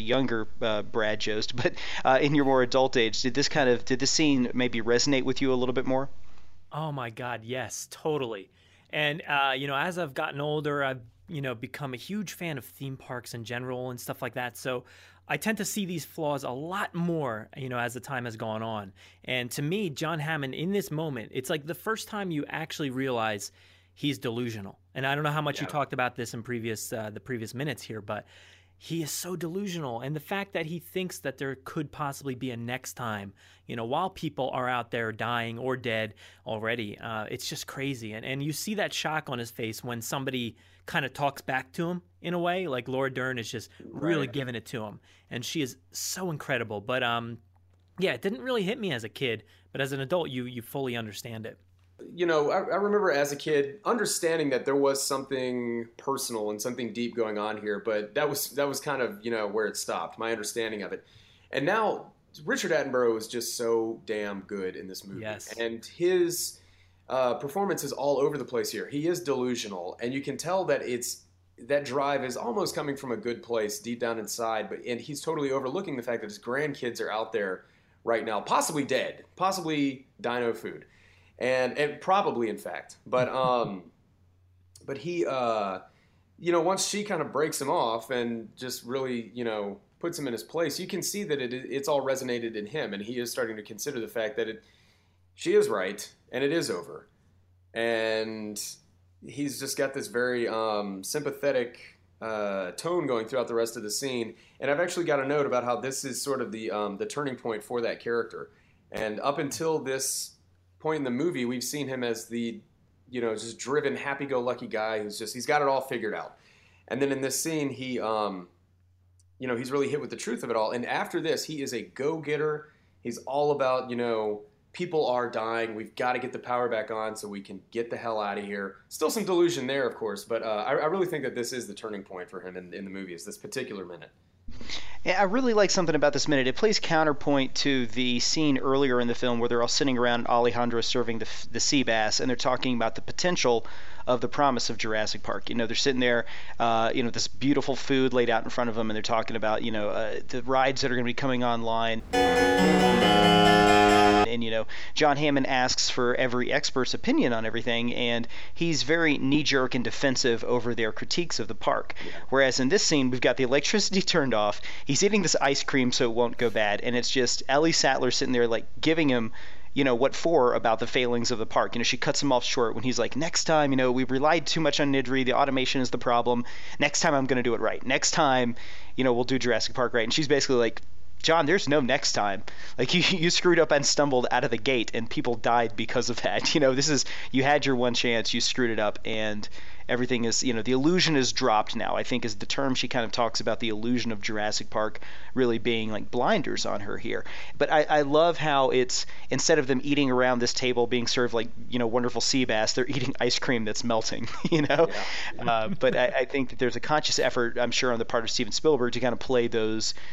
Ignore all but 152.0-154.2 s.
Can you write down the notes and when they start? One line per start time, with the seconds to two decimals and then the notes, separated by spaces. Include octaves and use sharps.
152.13 F#2 B3
152.25 F2
152.36 F#2 B3
152.58 F#3
152.64 D#3
152.73 D3
152.79 B2 B3
152.92 A#2
153.01 G#2 F3
153.23 F3
153.45 F4
153.67 F4
153.89 F4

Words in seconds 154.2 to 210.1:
And, you know, John Hammond asks for every expert's opinion on everything, and he's very knee jerk and defensive over their critiques of the park. Yeah. Whereas in this scene, we've got the electricity turned off, he's eating this ice cream so it won't go bad, and it's just Ellie Sattler sitting there like giving him you know what for about the failings of the park. You know, she cuts him off short when he's like, "Next time, you know, we relied too much on Nedry. The automation is the problem. Next time, I'm going to do it right. Next time, you know, we'll do Jurassic Park right." And she's basically like, John, there's no next time. Like you, you screwed up and stumbled out of the gate, and people died because of that. You know, this is you had your one chance, you screwed it up, and everything is you know the illusion is dropped now. I think is the term she kind of talks about the illusion of Jurassic Park really being like blinders on her here. But I, I love how it's instead of them eating around this table being served like you know wonderful sea bass, they're eating ice cream that's melting. You know, yeah. uh, but I, I think that there's a conscious effort, I'm sure, on the part of Steven Spielberg to kind of play those